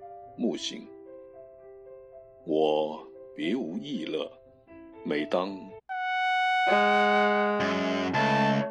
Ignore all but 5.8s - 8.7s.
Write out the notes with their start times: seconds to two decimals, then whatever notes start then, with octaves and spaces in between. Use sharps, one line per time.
5.91 F#5
6.67 G#3
7.60 F#2
8.14 C#2 A3 A5